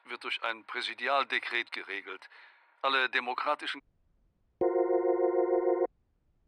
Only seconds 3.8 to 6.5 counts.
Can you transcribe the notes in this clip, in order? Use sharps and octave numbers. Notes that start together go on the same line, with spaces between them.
F4 F#4 A#4 C5